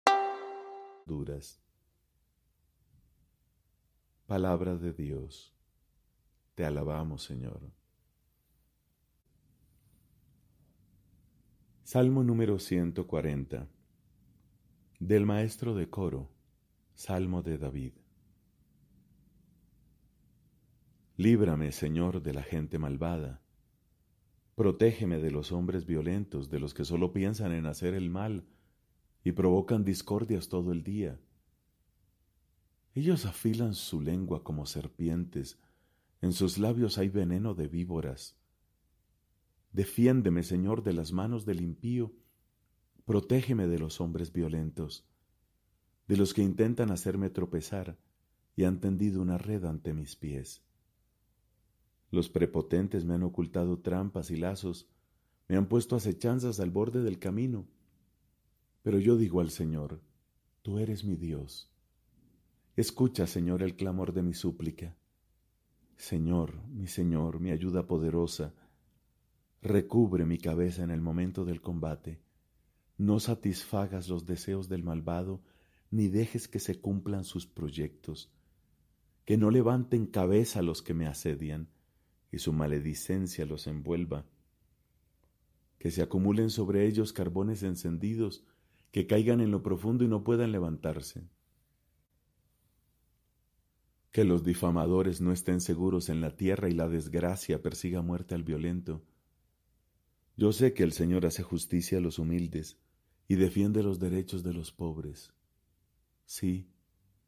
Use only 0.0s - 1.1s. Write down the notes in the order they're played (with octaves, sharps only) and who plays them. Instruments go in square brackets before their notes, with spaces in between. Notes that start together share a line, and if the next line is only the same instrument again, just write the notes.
[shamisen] G4